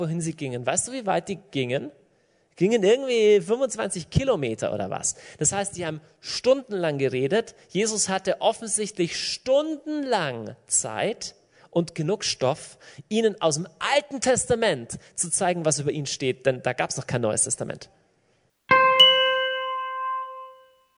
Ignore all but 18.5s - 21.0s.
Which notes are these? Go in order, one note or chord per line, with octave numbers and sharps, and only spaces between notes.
C5
F#7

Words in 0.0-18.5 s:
wohin sie gingen. Weißt du, wie weit die gingen? Gingen irgendwie 25 Kilometer oder was. Das heißt, die haben stundenlang geredet. Jesus hatte offensichtlich stundenlang Zeit, und genug Stoff, ihnen aus dem Alten Testament zu zeigen, was über ihn steht, denn da gab es noch kein Neues Testament.